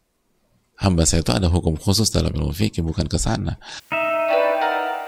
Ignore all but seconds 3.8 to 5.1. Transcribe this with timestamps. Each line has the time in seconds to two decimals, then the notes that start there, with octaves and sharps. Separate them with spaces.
3.92 D#4 E5
4.28 C#4 D4 E4 B4 D5 G5
4.61 A#4 F5 F#5